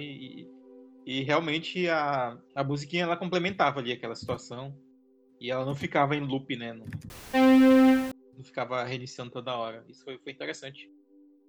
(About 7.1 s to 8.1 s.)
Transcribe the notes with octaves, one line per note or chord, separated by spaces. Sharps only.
C4